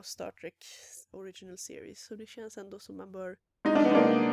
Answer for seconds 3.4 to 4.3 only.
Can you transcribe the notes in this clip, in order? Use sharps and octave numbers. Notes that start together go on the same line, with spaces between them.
G#3 D#4
D4
B3
G#3 A#3 D4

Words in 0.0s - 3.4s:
Star Trek Original Series så det känns ändå som man bör